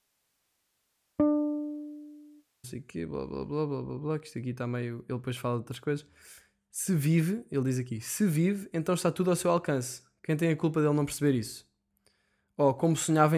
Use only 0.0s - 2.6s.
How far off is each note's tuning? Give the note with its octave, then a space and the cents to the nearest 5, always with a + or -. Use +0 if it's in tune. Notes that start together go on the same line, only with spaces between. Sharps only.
D4 +20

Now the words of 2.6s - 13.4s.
sei o quê, blá blá blá blá blá blá, que isto aqui está meio. Ele depois fala de outras coisas. Se vive, ele diz aqui, se vive, então está tudo ao seu alcance. Quem tem a culpa dele não perceber isso? Oh, como sonhava